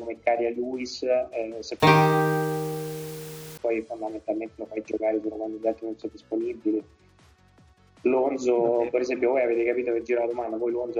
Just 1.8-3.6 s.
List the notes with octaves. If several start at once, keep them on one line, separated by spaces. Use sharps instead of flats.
D#3 G4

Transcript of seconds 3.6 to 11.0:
poi fondamentalmente lo fai giocare solo quando gli altri non sono disponibili. Lonzo, per esempio, voi avete capito che gira la domanda, voi Lonzo